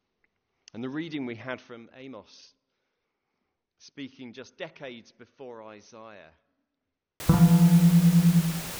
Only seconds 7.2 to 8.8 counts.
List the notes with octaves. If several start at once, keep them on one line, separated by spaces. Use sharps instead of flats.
E3 F3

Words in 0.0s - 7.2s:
And the reading we had from Amos, speaking just decades before Isaiah,